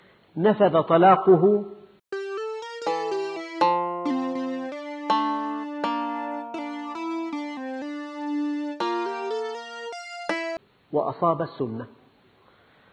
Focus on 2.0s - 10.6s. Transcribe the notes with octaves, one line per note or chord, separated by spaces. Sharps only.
G4
A4
A#4
A#4
E3 A4
G4
E4
F3
D4
C4
C4
D4
A3
A#3
E4
D4
E4
D4
C4
D4
A#3 F4
G4
A4
A#4
F5
E4 E5